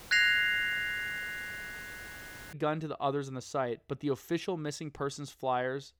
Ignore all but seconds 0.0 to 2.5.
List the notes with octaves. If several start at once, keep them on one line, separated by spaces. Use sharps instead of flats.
F#6 G#6 A#6 C7 F7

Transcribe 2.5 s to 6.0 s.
gun to the others on the site, but the official missing persons flyers